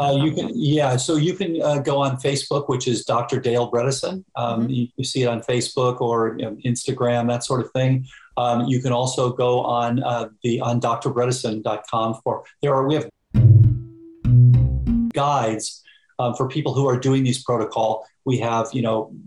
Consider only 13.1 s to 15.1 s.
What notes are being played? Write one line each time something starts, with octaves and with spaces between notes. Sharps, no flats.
G#2 B2
E4
B2
C2
A#3 C4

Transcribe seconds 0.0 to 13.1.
Uh, you can yeah. So you can uh, go on Facebook, which is Dr. Dale Bredesen. Um, mm-hmm. you, you, see it on Facebook or you know, Instagram, that sort of thing. Um, you can also go on uh, the on drbredesen.com for there are we have